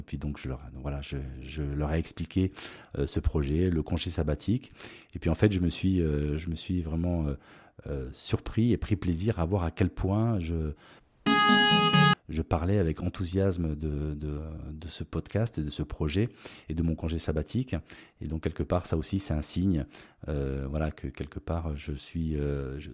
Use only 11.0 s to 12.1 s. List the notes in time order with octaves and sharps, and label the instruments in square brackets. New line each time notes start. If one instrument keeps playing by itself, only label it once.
[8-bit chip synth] A3 C#4 [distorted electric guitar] G#4
[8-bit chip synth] G#3 B3
E3 G#3
[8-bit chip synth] D3 F#3 [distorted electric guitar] G#4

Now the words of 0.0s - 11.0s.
Et puis donc je leur voilà, je, leur ai expliqué euh, ce projet, le congé sabbatique, et puis en fait, je me suis, euh, je me suis vraiment euh, surpris et pris plaisir à voir à quel point je,